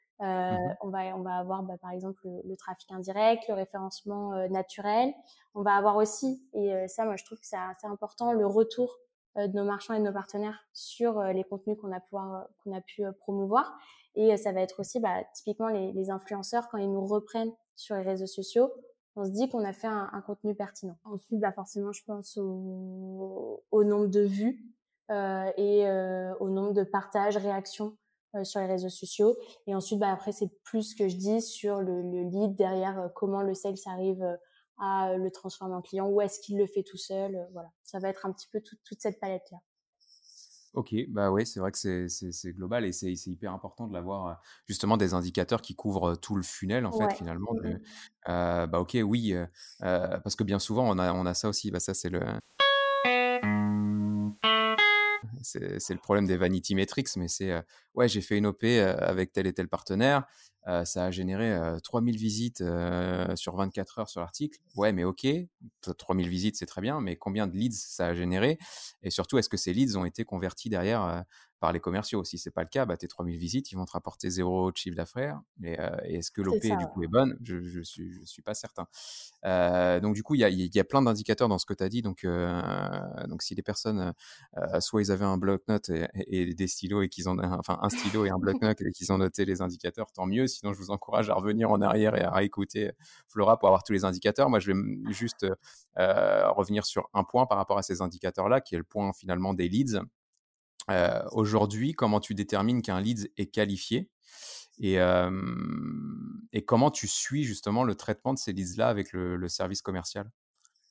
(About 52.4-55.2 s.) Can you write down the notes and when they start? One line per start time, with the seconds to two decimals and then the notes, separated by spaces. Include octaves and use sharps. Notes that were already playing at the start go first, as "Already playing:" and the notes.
52.60 C#5
53.05 B3
53.43 G#2
54.44 A3
54.78 G#4